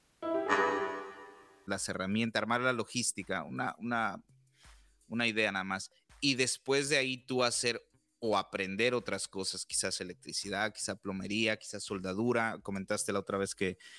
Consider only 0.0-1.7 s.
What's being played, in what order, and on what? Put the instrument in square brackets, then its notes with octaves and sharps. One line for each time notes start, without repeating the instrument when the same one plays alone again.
[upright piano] E4
G4
[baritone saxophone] G2 [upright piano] G#4
[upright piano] G4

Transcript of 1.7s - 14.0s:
las herramientas, armar la logística, una, una, una idea nada más. Y después de ahí tú hacer o aprender otras cosas, quizás electricidad, quizás plomería, quizás soldadura. Comentaste la otra vez que